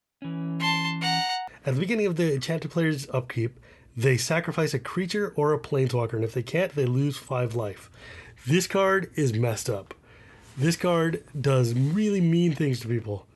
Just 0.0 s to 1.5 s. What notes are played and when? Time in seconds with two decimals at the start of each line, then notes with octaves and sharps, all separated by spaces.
0.22 E3 C#4
0.60 A5 C6
1.01 F#5 A#5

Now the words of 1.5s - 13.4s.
At the beginning of the enchanted player's upkeep, they sacrifice a creature or a planeswalker, and if they can't, they lose five life. This card is messed up. This card does really mean things to people.